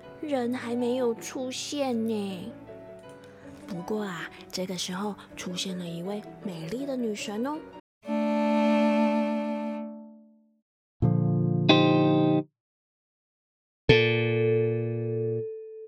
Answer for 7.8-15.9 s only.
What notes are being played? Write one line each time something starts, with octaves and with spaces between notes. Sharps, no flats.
A3 D4
A#2 D3 F3
D#4 G4 C5
A#2 A4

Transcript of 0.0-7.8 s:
人还没有出现呢。不过啊，这个时候出现了一位美丽的女神哦，